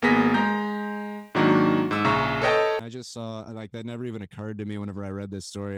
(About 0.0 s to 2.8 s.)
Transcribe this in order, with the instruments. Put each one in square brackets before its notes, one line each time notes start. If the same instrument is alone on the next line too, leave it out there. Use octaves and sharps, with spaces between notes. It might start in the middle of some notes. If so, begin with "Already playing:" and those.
[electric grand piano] G#1 A#3 B3 G#4 A#6 B6
G#3 A#5 G6
G#2 D#3 F#3 A#3 D4 F#4
G#2 E6
A#1 C#3 E5 A#5 C#6
A4 B4 C#5 D#5 G5 A5